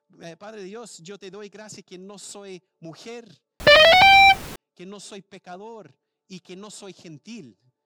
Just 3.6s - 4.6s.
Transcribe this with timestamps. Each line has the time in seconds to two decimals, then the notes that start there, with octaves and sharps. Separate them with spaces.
3.68 D5
3.76 D#5
3.85 E5
3.93 F#5
4.02 G5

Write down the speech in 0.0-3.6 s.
eh, Padre Dios, yo te doy gracias que no soy mujer,